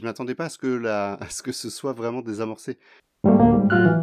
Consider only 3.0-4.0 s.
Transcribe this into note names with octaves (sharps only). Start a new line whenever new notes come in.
G#2 G3 A3 A#3
D2 A2 A#3
G#2 G3
A2 F#3 F4 F#4 F6 F#6
E3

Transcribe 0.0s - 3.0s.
m'attendais pas à ce que la, à ce que ce soit vraiment désamorcé